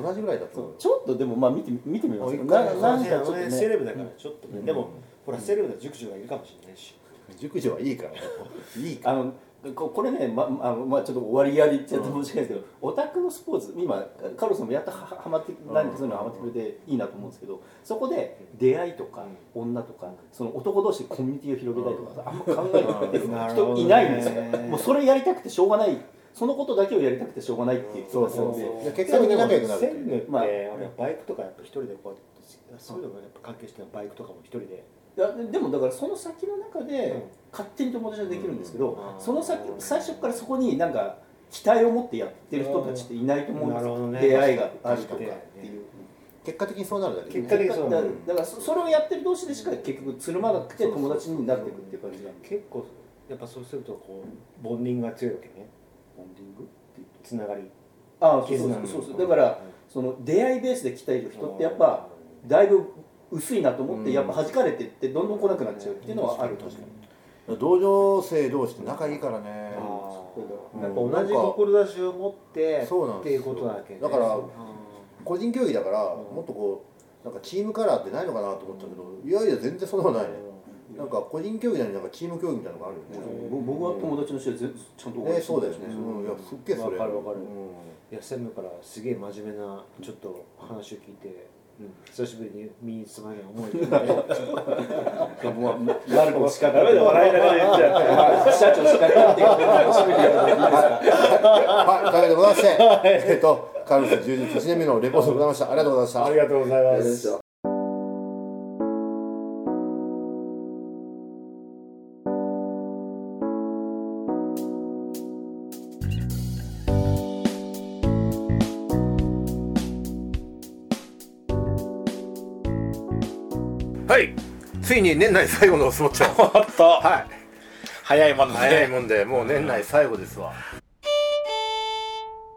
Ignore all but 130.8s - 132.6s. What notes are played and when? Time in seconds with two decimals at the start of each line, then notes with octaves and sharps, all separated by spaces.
131.04 D5
131.45 A4